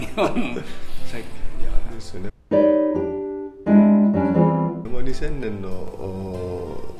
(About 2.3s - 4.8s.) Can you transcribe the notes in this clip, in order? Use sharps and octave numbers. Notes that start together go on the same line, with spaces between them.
D#4 G4 B4 C#5 D5
D4 G4
G3 G#3 C4 D4 E4
F#3 G3 C#4 D4
E3 G3 B3 C4 F4 G#4